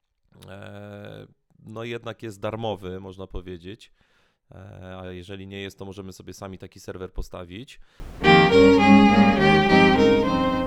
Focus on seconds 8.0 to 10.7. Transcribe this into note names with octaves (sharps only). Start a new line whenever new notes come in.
F2 D#3 A#3 G4
G2 G3 C#4 A#4
G#2 G3 C#4 G#4
G#2 G3 A#3 C#4
D#2 D#3 G#3 G4
G2 F3 G#3 C4 D#4 G4
C#3 G#3 D#4 A#4
G2 F3 C4 D#4 C5